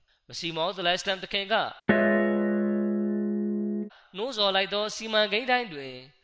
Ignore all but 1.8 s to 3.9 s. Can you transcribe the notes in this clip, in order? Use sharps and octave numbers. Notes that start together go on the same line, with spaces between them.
G#3 F4 B4 C#5 D#5 E5